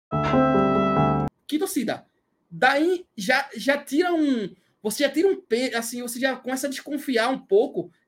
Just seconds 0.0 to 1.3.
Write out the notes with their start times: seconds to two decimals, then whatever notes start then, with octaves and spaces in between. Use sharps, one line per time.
0.12 D2 E5
0.33 C4
0.54 G3
0.75 G3
0.96 D2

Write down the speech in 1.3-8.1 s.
que torcida? Daí já, já tira um. Você já tira um assim, você já começa a desconfiar um pouco.